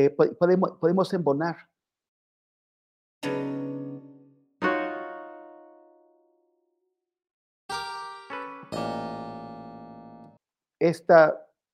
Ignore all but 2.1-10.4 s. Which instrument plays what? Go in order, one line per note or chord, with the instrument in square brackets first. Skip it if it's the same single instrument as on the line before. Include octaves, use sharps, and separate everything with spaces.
[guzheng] C#3 F#3 B3 D4 D#4
[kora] D#4 F4 F#4 C#5
[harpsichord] G4 A#4 D6
[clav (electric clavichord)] C#4 A4 B4
[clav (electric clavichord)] A1 [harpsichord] A#2 D#5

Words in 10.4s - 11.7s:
esta